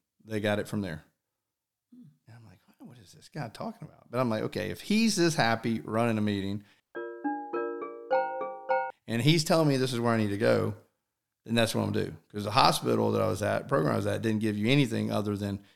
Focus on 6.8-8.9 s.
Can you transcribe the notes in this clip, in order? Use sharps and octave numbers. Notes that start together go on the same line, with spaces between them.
F4 A#4 D5
D4
F4 A#4 D5
G#4
C5 G5 A#5
G#4
C5 G5 A#5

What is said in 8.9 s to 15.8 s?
and he's telling me this is where I need to go, then that's what I'm gonna do. Because the hospital that I was at, program I was at, didn't give you anything other than,